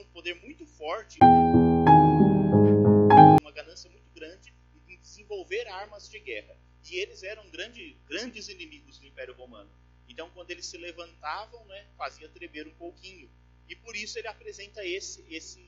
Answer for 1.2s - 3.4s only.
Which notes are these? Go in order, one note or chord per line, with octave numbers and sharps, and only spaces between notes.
E2 G5
E2
D#3 G#5
G3
G#2
G#2
G#5
D#3 G5